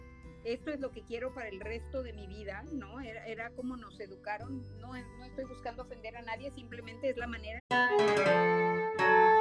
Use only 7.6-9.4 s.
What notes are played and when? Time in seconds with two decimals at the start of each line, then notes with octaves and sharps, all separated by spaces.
7.71 B3
7.89 G#4
7.99 A3
8.08 G#3
8.17 G3
8.26 F3 A4
8.98 F#3 A4